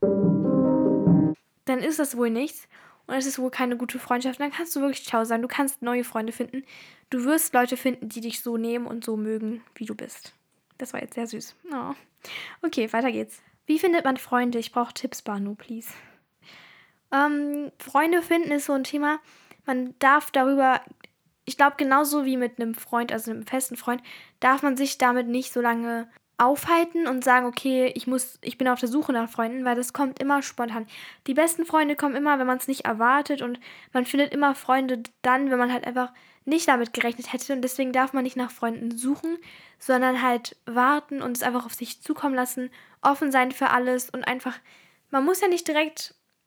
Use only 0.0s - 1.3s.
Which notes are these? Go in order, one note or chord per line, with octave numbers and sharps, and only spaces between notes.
G3
D#3
C4
D#4
G3
D#3